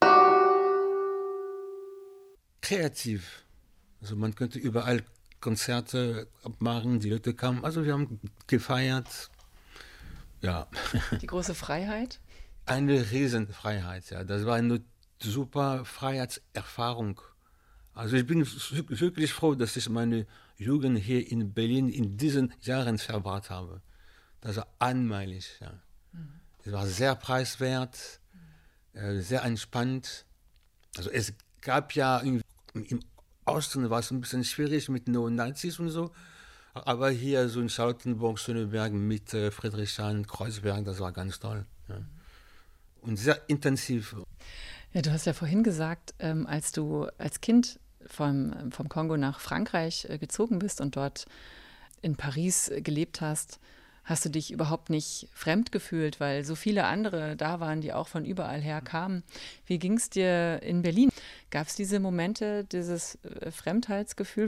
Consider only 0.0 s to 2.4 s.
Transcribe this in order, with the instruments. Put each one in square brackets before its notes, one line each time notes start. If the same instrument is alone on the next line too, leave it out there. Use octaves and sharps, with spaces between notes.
[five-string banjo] F#4 [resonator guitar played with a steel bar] G4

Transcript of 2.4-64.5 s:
kreativ. Also man könnte überall Konzerte machen, die Leute kamen. Also wir haben gefeiert. Ja. Die große Freiheit? eine Riesenfreiheit. Ja. Das war eine super Freiheitserfahrung. Also ich bin wirklich froh, dass ich meine Jugend hier in Berlin in diesen Jahren verbracht habe. Das war einmalig. Ja. Mhm. Es war sehr preiswert, äh, sehr entspannt. Also es gab ja im, im Osten war es ein bisschen schwierig mit Neonazis und so. Aber hier so in Charlottenburg, Schöneberg, Mitte, Friedrichshain, Kreuzberg, das war ganz toll. Ja und sehr intensiv. Ja, du hast ja vorhin gesagt, ähm, als du als Kind vom, vom Kongo nach Frankreich äh, gezogen bist und dort in Paris äh, gelebt hast, hast du dich überhaupt nicht fremd gefühlt, weil so viele andere da waren, die auch von überall her kamen. Wie ging es dir in Berlin? Gab es diese Momente, dieses äh, Fremdheitsgefühl?